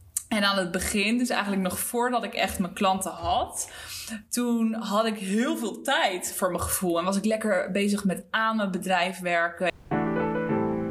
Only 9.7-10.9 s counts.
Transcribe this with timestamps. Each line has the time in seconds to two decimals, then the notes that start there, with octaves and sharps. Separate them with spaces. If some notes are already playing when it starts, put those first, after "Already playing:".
9.91 E3 A3 D4 F#4
10.06 G4
10.16 B4
10.20 A4
10.35 B4
10.49 A2 E3 G3 C4 A4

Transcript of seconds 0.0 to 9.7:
En aan het begin, dus eigenlijk nog voordat ik echt mijn klanten had, toen had ik heel veel tijd voor mijn gevoel. En was ik lekker bezig met aan mijn bedrijf werken.